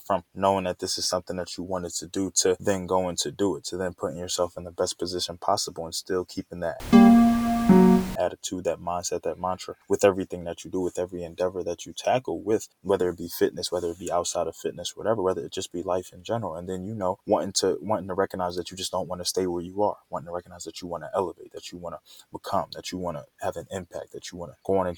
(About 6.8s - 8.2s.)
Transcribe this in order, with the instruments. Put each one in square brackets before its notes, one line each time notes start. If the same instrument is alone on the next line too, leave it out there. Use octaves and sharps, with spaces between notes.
[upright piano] G3 [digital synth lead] A#3
[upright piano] F#3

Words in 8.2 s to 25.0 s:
attitude, that mindset, that mantra with everything that you do, with every endeavor that you tackle with, whether it be fitness, whether it be outside of fitness, whatever, whether it just be life in general. And then you know wanting to wanting to recognize that you just don't want to stay where you are, wanting to recognize that you want to elevate, that you want to become, that you want to have an impact, that you want to go on and